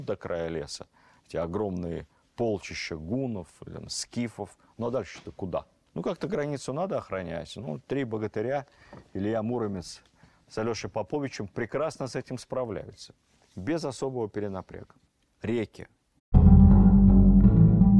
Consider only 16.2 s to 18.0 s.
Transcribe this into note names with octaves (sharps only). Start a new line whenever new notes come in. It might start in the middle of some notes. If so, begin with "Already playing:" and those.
F#1 E2 C3 F#3
G3
G3
G1 G2 F#3
G3
F#1 F#2
A1 A2 G3
E3
F#3
G3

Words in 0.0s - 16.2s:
до края леса, эти огромные полчища гунов, там, скифов, ну, а дальше-то куда? Ну, как-то границу надо охранять. Ну, три богатыря, Илья Муромец– с Алешей Поповичем прекрасно с этим справляются, без особого перенапряга. Реки,